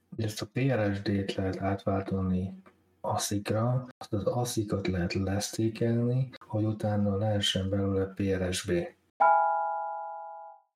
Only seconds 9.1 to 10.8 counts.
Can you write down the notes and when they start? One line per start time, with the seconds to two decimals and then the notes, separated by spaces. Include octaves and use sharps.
9.20 E5 G5 G#5 B5 F6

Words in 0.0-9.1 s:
ezt a PRSD-t lehet átváltani ASIC-ra, azt az ASIC-ot lehet lesztékelni, hogy utána lehessen belőle PRSB.